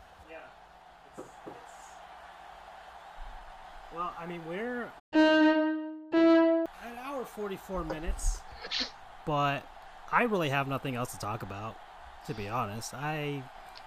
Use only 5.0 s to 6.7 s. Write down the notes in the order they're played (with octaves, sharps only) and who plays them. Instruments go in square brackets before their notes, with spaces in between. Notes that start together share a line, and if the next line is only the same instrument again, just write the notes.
[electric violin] D#4
E4